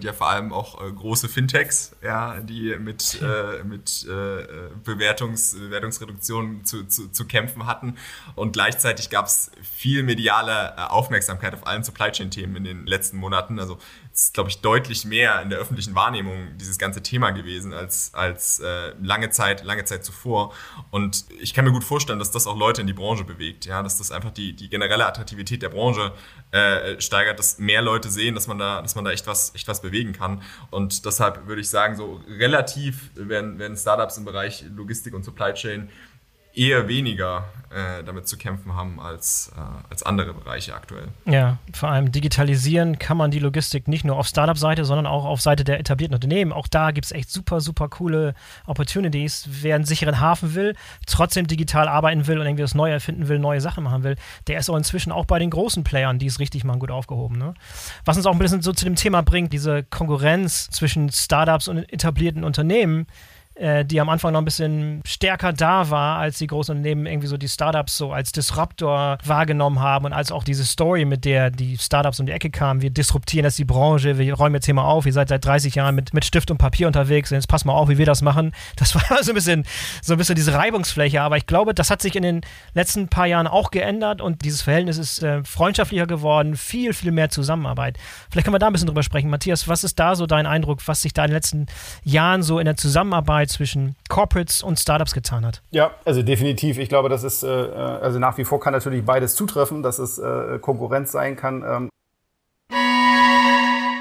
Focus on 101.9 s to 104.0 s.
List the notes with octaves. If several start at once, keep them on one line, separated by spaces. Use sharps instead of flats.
B3 C#5 A#5 B5